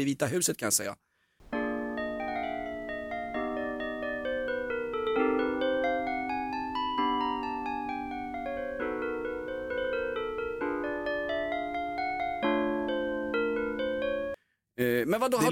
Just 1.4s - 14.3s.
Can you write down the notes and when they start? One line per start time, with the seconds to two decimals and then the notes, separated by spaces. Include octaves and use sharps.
1.52 A#3 D4 F4 G#4 D5
1.97 D#5
2.20 G5
2.28 F#5
2.36 F5
2.43 E5
2.66 E5
2.89 D#5
3.11 F5
3.34 B3 D#4 G4 D#5
3.57 D5
3.80 D#5
4.03 D5
4.25 C5
4.48 B4
4.70 A#4
4.94 A4
5.07 A4
5.16 C4 D#4 G4 A#4
5.39 B4
5.61 C5
5.84 F5
6.07 F#5
6.29 G#5
6.53 A5
6.75 B5
6.98 B3 D4 G4 B5
7.21 A#5
7.43 A5
7.66 G#5
7.89 G5
8.11 F#5
8.34 F5
8.46 C#5
8.57 C5
8.79 B3 D#4 F#4 A4 B4
9.02 A#4
9.25 B4
9.48 C5
9.70 B4
9.78 C5
9.85 B4
9.93 A#4
10.16 A4
10.38 A#4
10.61 D4 F4 G#4 B4
10.84 D5
11.06 D5
11.29 E5
11.52 F5
11.74 F5
11.98 F#5
12.20 F5
12.42 A3 D4 F4 C#5
12.89 C5
13.34 A#4
13.56 B4
13.79 C5
14.02 C#5